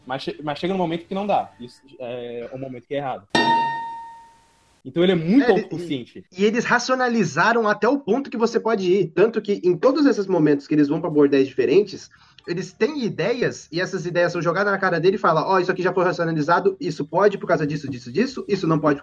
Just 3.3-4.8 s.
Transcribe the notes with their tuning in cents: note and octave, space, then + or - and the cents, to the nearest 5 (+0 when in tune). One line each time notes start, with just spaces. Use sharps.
A#5 -20